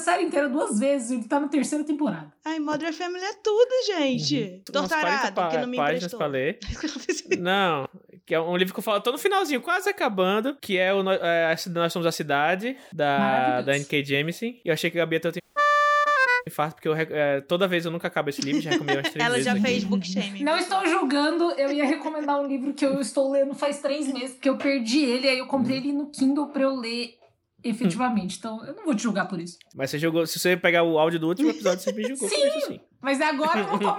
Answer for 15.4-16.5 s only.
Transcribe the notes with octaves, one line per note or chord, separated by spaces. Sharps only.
D5
D5
C5
B4